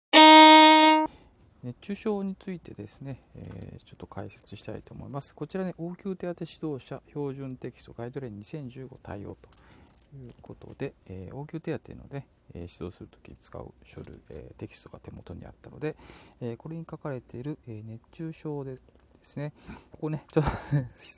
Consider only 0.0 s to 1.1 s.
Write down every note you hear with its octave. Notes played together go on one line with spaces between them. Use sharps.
D#4